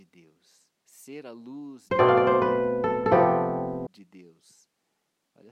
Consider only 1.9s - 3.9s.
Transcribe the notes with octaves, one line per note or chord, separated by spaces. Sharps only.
C5
B2 A3 C4 D5
F5
D5
C5
B4
A4
A4
C3 F3 B3 G4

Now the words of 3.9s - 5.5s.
de Deus. Olha